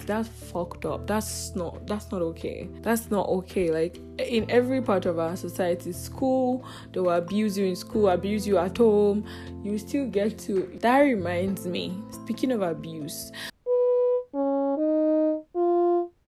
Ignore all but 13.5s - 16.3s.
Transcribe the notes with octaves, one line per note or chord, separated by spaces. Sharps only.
B4
C#4
D#4
F4